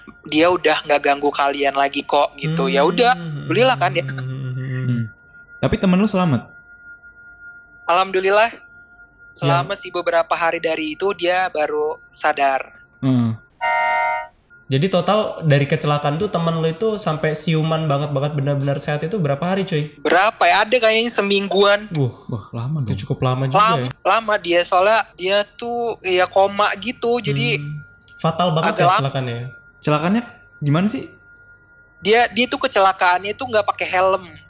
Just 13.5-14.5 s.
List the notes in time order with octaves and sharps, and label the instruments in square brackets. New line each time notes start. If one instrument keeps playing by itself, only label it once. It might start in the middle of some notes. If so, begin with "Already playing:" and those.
[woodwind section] D#5 F5 F#5 A#5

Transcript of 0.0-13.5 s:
dia udah nggak ganggu kalian lagi kok gitu ya udah belilah kan ya. Hmm. Hmm. Tapi temen lu selamat. alhamdulillah selama sih beberapa hari dari itu dia baru sadar Hmm.